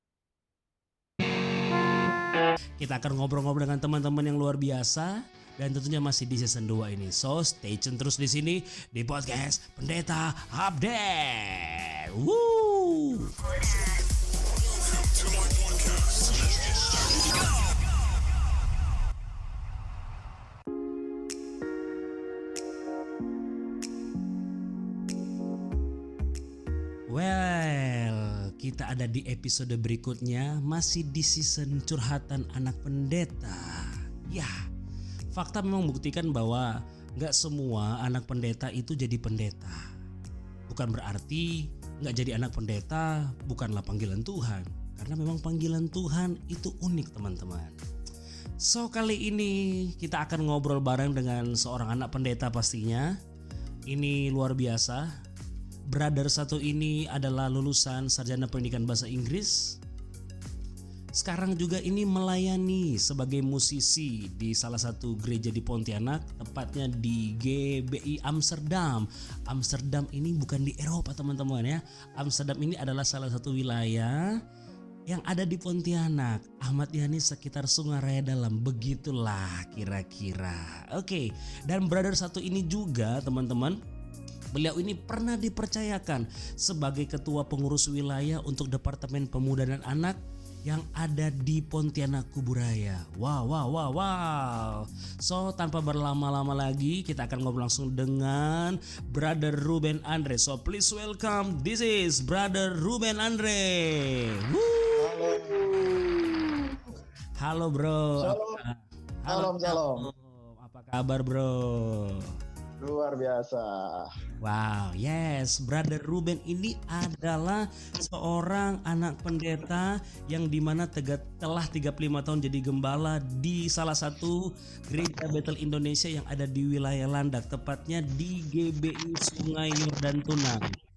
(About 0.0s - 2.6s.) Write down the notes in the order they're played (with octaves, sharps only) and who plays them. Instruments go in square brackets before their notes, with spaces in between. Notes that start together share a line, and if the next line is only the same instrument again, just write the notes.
[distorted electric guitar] F#3 A#3
[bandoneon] F4
[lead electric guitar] E3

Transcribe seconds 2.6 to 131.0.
Kita akan ngobrol-ngobrol dengan teman-teman yang luar biasa dan tentunya masih di season 2 ini. So, stay tune terus di sini di podcast Pendeta Update. Woo! Kita ada di episode berikutnya masih di season curhatan anak pendeta. Ya, fakta memang membuktikan bahwa nggak semua anak pendeta itu jadi pendeta. Bukan berarti nggak jadi anak pendeta bukanlah panggilan Tuhan. Karena memang panggilan Tuhan itu unik teman-teman. So kali ini kita akan ngobrol bareng dengan seorang anak pendeta pastinya. Ini luar biasa Brother satu ini adalah lulusan sarjana pendidikan bahasa Inggris. Sekarang juga ini melayani sebagai musisi di salah satu gereja di Pontianak, tepatnya di GBI Amsterdam. Amsterdam ini bukan di Eropa teman-teman ya. Amsterdam ini adalah salah satu wilayah yang ada di Pontianak. Ahmad Yani sekitar Sungai Raya Dalam. Begitulah kira-kira. Oke, dan brother satu ini juga teman-teman Beliau ini pernah dipercayakan sebagai ketua pengurus wilayah untuk Departemen Pemuda dan Anak yang ada di Pontianak Kuburaya. Wow, wow, wow, wow. So, tanpa berlama-lama lagi, kita akan ngobrol langsung dengan Brother Ruben Andre. So, please welcome. This is Brother Ruben Andre. Woo! Halo. Halo, bro. Shalom. Halo, Salam, salam. Apa kabar, bro? Luar biasa. Wow, yes, Brother Ruben ini adalah seorang anak pendeta yang di mana tega, telah 35 tahun jadi gembala di salah satu gereja Bethel Indonesia yang ada di wilayah Landak, tepatnya di GBI Sungai Yordan Tunang.